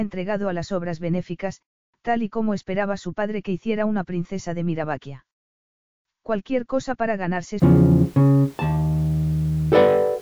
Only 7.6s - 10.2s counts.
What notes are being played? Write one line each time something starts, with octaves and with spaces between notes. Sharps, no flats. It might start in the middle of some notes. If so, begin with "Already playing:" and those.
E2 C#3 F3
C#3
D#2 A5
G4 A4 B4 D5 F#5